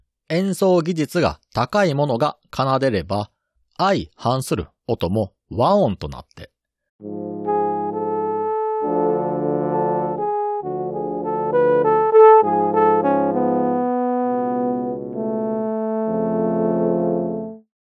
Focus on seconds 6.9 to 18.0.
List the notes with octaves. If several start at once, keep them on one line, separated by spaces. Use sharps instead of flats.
G#2 F3
G#4
A4
D2 D3 F3
A4
G#4
D2 D3 F3 F#4
G#4
A4
B4
A4
A4
G#2 F3 G#4
A4
C#4
B3
C#2 B2
A3
F2 C#3 F3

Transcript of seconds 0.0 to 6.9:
演奏技術が高いものが奏でれば、相反する音も和音となって、